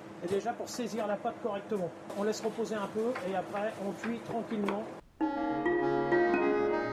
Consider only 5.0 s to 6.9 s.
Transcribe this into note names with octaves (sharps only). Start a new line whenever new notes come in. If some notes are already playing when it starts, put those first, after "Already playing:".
C#4 D#4
A#3
C#3
C#3 F4
C#4
A#3
D#4 F4
G#3
C#4
G#4
A#2
D#4